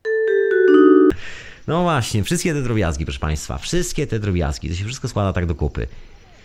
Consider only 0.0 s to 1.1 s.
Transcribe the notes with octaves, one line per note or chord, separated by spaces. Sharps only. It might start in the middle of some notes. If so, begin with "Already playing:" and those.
A4
G4
F#4
D4
D#4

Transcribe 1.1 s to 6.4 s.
No właśnie, wszystkie te drobiazgi, proszę Państwa, wszystkie te drobiazgi, to się wszystko składa tak do kupy.